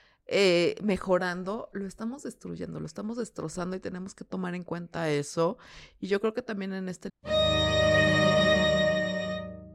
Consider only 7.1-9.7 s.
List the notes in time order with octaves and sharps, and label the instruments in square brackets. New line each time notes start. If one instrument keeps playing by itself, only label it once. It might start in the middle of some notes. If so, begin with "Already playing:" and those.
[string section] D#2 G#2 F#3 D5 D#5 A#6